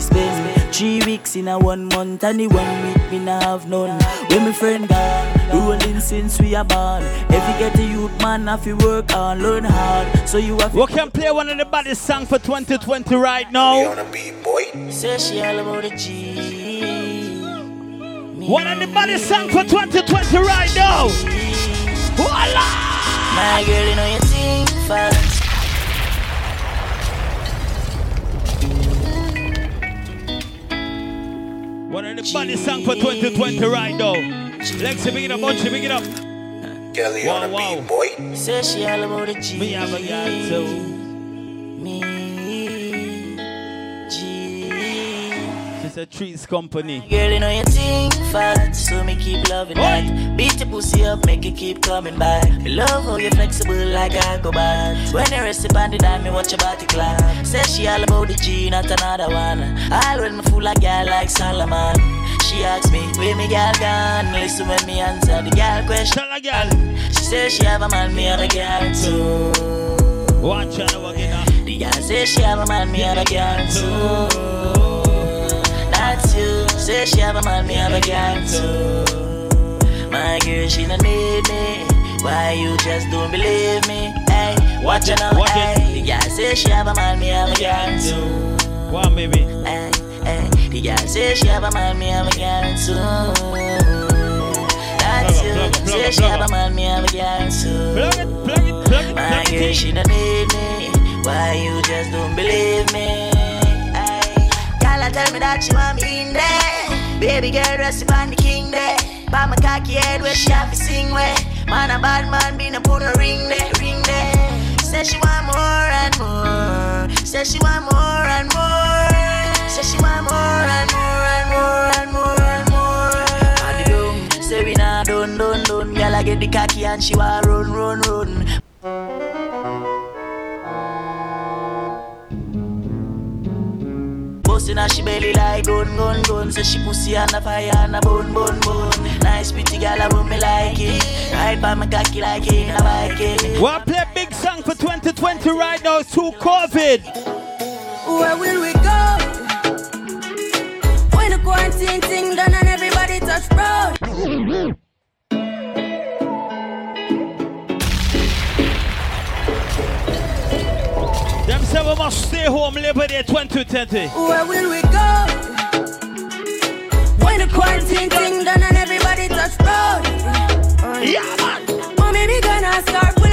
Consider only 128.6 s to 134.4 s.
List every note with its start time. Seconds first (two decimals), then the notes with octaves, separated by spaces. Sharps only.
128.84 F#3
129.08 C4
129.19 D4
129.34 D#4
129.52 B3
129.64 B2
129.83 B4
130.14 D#4 A4 C#5
130.63 A#2 E3 F4 F#5 G#5
132.30 G1 C#2 G#2
132.53 F#1 G#2 G#3
132.83 G1 A2 C3
133.44 A#1 A2 F#3 G#3
133.80 C2 C#3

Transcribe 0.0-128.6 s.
spend three weeks in a one month and the one week me nah have none. When my friend gone, rolling since we are born. If you get a youth man, have to work on, learn hard. So you have We can play one of the baddest songs for 2020 right now. Say she all about the G. One of the baddest songs for 2020 right now. Voila! My girl, you know you think fast. One of the baddest songs for 2020 right now. Lexi, big it up, Bunchy, big it up. Kelly Wow, on the wow. beat, boy. Say she all about the G. Me have a girl too. Me. A trees company. Girl, you know you think fat, so me keep loving that. Beat your pussy up, make it keep coming back. Me love how you flexible like I go back. When you rest upon the dime, me watch your body clap. Say she all about the G, not another one. All when me fool like girl like Solomon. She asks me, where me girl gone? Listen when me answer the girl question. She says she have a man, me have a girl too. One channel again. The girl say she have a man, me have a girl too. You. Say she have a man, me have a girl too. My girl, she don't need me. Why you just don't believe me? Hey, watch it now, hey. The girl say she have a man, me have a girl too. One baby. Hey, hey. The girl say she have a man, me have a girl too. That's you. Say she have a man, me have a girl too. Plug it, plug it, plug it, My girl, she don't need me. Why you just don't believe me? Tell me that you want me in there. Baby girl, rest upon the king there. By my cocky head where she have to sing where. Man, a bad man, be no put a ring there, ring there. Say she want more and more. Say she want more and more. Say she want more and more and more and more. Done, done, done. Girl, I get the cocky and she want run, run, run.